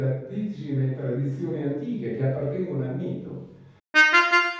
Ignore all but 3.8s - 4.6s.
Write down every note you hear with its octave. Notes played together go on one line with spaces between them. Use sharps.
D#4
F4
F4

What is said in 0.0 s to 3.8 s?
tantissime tradizioni antiche che appartengono al mito.